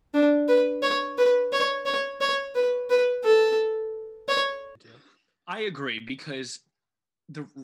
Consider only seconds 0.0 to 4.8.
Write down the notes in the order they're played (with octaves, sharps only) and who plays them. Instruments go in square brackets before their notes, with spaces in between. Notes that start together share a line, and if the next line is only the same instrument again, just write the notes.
[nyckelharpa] D4
B4
C#5
B4
C#5
C#5
C#5
B4
B4
A4
C#5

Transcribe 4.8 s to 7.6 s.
do. I agree because the